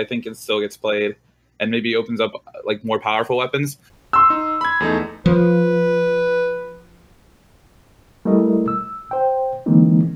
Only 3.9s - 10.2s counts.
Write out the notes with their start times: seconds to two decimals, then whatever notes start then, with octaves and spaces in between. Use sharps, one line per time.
4.13 C6 E6
4.30 D#4
4.61 B5 G#6
4.80 E2 A3 D#4
5.26 F3 B4
8.25 G3 A3 E4 A#4 D#5
8.68 E6
9.11 C5 G5
9.66 D3 E3 G#3 A#3 C4 D#4